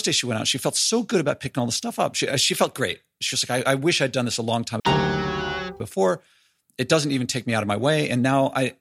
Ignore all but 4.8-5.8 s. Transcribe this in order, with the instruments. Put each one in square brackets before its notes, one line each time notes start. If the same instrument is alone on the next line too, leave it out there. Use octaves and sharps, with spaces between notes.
[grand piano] F#1 D2 D#3 [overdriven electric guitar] F#3 [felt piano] G4 [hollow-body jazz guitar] A#5